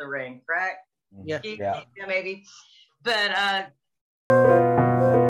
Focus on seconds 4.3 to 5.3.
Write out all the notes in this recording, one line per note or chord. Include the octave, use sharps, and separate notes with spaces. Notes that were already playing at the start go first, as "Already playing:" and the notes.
Already playing: B2 C5
B3 F4
B2
C5
B3 F4